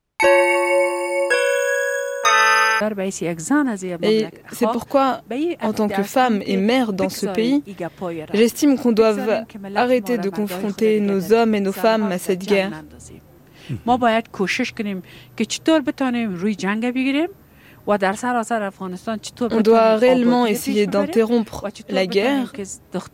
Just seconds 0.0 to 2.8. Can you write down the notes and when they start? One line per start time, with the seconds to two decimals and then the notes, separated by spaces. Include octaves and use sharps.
0.20 F4 C#5 A5 C#7
1.30 B4 C#5 G#6
2.25 A3 D#6